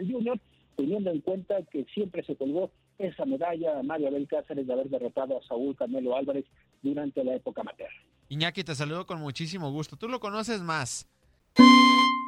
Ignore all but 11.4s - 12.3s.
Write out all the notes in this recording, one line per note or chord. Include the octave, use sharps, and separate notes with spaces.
B3 C#4 C6